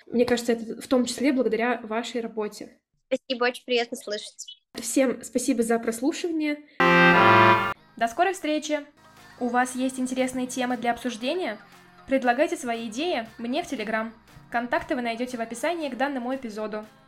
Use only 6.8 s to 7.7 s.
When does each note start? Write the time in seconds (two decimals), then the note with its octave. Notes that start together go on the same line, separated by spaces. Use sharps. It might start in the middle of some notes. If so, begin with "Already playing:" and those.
Already playing: F3 C4 G4 C5
7.11 A2 G3 F4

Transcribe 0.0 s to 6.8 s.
Мне кажется, это в том числе благодаря вашей работе. Спасибо, очень приятно слышать. Всем спасибо за прослушивание.